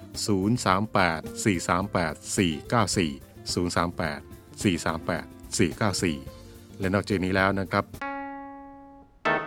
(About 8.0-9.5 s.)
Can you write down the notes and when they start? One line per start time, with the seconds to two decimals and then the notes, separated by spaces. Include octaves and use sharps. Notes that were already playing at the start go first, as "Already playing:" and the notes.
8.01 C#4
9.25 E2 D#3 A3 A4